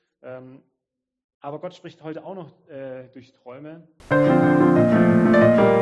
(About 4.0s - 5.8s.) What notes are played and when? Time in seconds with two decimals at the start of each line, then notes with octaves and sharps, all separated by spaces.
4.11 D3 C5
4.27 F3 C4 F4
4.43 D3
4.60 F3 C4 F4
4.76 A#2 D#5
4.92 F3 A3
5.09 A#2
5.25 F3 A3
5.34 D5
5.41 A#2 D#5
5.58 G3 A#3